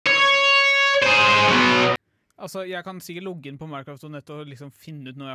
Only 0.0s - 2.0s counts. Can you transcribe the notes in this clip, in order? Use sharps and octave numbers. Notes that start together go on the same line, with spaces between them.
C#5
G#4 C5
F#3 B3